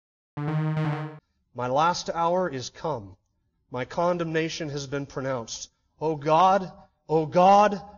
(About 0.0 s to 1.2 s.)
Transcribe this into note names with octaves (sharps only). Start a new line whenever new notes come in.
D3
D#3
D#3
D3
D#3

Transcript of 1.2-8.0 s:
My last hour is come. My condemnation has been pronounced. O God, O God,